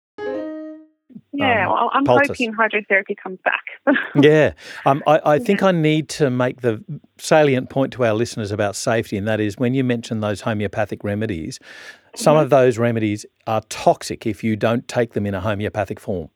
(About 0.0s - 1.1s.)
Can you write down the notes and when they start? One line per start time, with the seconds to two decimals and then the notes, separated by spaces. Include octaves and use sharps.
0.18 G#4
0.26 C4
0.34 D#4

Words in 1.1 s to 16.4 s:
Yeah, um, well, I'm poultice. hoping hydrotherapy comes back. yeah, um, I, I think yeah. I need to make the salient point to our listeners about safety, and that is when you mention those homeopathic remedies, some mm-hmm. of those remedies are toxic if you don't take them in a homeopathic form.